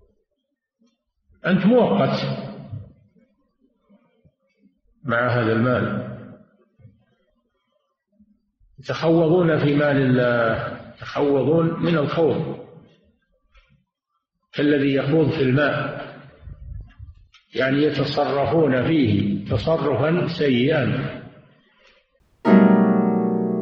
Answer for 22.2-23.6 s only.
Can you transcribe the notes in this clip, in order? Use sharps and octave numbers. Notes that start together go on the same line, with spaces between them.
B2 F#3 G3 A3 D#4 A#4